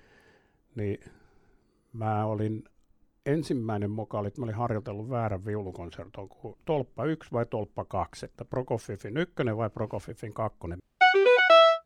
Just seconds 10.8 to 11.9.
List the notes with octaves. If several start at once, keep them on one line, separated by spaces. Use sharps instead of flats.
F#5
G4
B4
F#5
E5